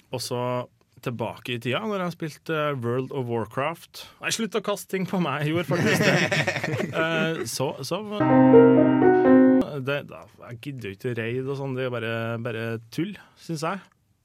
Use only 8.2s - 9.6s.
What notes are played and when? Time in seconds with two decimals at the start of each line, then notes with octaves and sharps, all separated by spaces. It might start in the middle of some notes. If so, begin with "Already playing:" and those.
Already playing: C3 D#4
8.30 C4
8.53 A#4
8.77 D#4
9.02 F#4
9.25 C4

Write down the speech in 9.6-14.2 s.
det, da, Jeg gidder jo ikke raid og sånn, det er bare, bare tull, syns jeg.